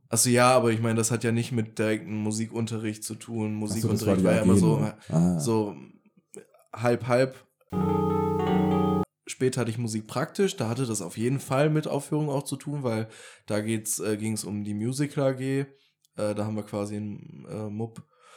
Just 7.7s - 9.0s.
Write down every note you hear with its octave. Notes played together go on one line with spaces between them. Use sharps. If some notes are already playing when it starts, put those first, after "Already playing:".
F#2 D#3 F#3 G#4
A4
G#4
A4
F#4
F#2 D#3 F#3 G4
G#4